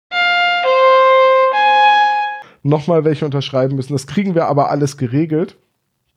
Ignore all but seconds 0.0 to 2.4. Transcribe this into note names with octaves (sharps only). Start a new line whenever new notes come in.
F5
C5
G#5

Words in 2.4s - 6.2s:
noch mal welche unterschreiben müssen. Das kriegen wir aber alles geregelt.